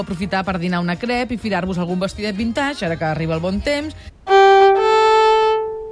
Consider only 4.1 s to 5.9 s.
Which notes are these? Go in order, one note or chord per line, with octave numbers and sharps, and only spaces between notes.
G4
A4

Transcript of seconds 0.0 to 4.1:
aprofitar per dinar una crep i firar-vos algun vestidet vintage, ara que arriba el bon temps,